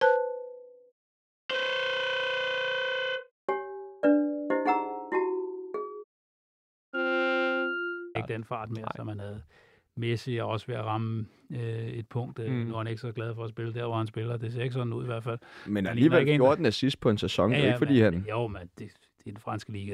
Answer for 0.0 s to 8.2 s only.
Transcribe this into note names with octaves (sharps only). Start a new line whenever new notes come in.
B4 C5 A5 F#6
B4 C5
G4 C#5 G#5
D4 B4 D5
E4 G4 C5 D#5
D#4 G#4 F#5 A#5 E6
E4 F#4 G4 A5
G#4
C4 F4 F6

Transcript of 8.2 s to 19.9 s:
ikke den fart mere, Nej. som han havde. Messi er også ved at ramme øh, et punkt. Øh, Mm. Nu er han ikke så glad for at spille der, hvor han spiller. Det ser ikke sådan ud i hvert fald. Men alligevel ikke en, 14 assist på en sæson. Ja, ja, ikke fordi men, han... Jo, men det, det er den franske liga.